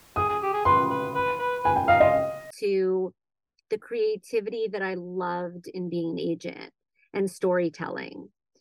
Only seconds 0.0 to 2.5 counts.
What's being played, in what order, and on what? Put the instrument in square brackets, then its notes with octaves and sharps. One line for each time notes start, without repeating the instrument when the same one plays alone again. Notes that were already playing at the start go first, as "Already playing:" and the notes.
[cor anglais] G#4 [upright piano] D#6
[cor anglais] G#4
G4
G#4
[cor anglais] B4 [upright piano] C6
[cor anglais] B4
B4
B4
[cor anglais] B4 [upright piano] G#5
[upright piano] G5
[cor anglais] D#4 [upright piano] F5
[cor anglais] F4 [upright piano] D#5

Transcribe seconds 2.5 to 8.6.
to the creativity that I loved in being an agent and storytelling.